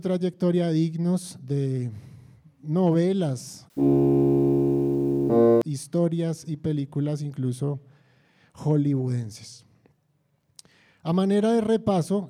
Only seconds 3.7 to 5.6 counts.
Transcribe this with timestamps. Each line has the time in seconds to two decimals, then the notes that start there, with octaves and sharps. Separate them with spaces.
3.78 C#2
5.29 A#2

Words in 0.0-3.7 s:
trayectoria dignos de novelas,